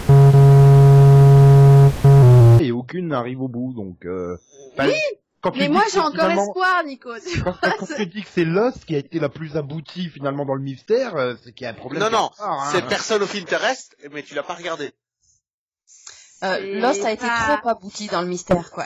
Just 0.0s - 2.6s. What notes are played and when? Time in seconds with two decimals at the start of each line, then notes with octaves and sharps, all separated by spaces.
0.09 C#3
0.33 C#3
2.04 C#3
2.23 B2
2.41 A#2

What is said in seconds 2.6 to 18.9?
et aucune n'arrive au bout, donc. Euh, enfin, quand mais moi, j'ai encore espoir, Nico. tu Quand, vois, quand tu dis que c'est Lost qui a été la plus aboutie finalement dans le mystère, euh, c'est qu'il y a un problème. Non, non, hein. c'est personne au film terrestre, mais tu l'as pas regardé. Euh, Lost a été pas- trop abouti dans le mystère, quoi.